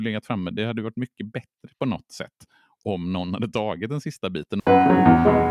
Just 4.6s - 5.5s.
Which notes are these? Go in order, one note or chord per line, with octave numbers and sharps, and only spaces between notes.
F#2 B4
C#3 F#3
E2
B2 G#3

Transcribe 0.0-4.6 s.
legat framme. Det hade varit mycket bättre på något sätt om någon hade tagit den sista biten.